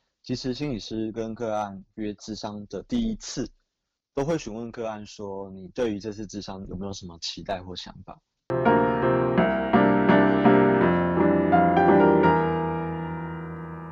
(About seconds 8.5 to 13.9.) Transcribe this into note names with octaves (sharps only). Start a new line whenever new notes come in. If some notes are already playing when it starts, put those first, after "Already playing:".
Already playing: D2 C3 F3 C4
D2 A#3 A#4
C3 F3 C4
C2
C3 G3 A#3 D4
C2 D4 D5
C3 G3 A#3 D4
F2
E3 G3 D4
F2 F4 F5
G4 G5
E3 G3 D4
A#4 A#5
E2 A#4 A#5